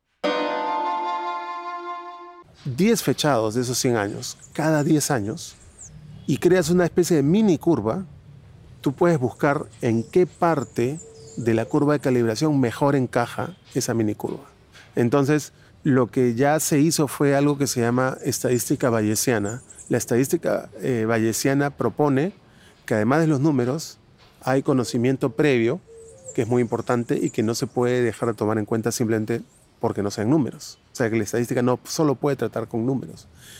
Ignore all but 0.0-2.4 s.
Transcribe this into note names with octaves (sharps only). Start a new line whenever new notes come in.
B3 D4 D#4 F4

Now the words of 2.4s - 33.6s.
10 fechados de esos 100 años, cada 10 años, y creas una especie de mini curva, tú puedes buscar en qué parte de la curva de calibración mejor encaja esa mini curva. Entonces, lo que ya se hizo fue algo que se llama estadística bayesiana. La estadística eh, bayesiana propone que además de los números, hay conocimiento previo, que es muy importante y que no se puede dejar de tomar en cuenta simplemente porque no sean números. O sea que la estadística no solo puede tratar con números.